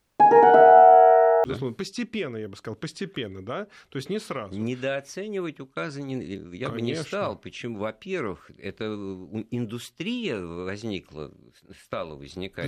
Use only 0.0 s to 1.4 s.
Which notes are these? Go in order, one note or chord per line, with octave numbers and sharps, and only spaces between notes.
G#5
A#4
F#5
E5